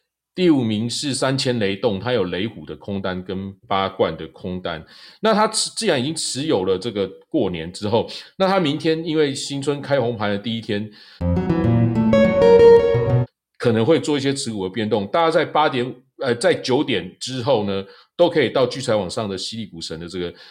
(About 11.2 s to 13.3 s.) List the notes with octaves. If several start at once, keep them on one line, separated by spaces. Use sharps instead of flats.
F2
F#3
E3
A#2
A3
C#5
F#3
A#4
A#4
C#5
B2
B2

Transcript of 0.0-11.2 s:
第五名是三千雷动，它有雷虎的空单跟八冠的空单。那它既然已经持有了这个过年之后，那它明天因为新春开红盘的第一天，